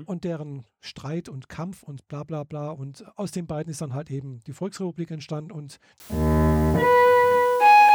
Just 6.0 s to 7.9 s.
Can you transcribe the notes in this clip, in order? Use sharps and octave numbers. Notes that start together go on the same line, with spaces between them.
D#2
B4
G#5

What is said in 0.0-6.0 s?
und deren Streit und Kampf und bla bla bla. Und aus den beiden ist dann halt eben die Volksrepublik entstanden und